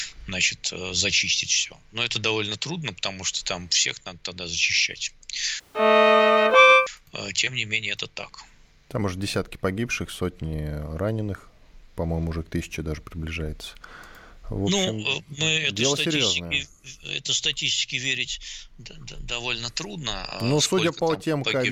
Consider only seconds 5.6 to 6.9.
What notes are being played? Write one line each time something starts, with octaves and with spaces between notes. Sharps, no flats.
A3 D#5
C5 D6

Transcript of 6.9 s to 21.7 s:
Тем не менее, это так. Там уже десятки погибших, сотни раненых, по-моему, уже к тысяче даже приближается. В общем, ну, мы это дело статистике, это статистике верить довольно трудно. А ну, судя по тем погибших...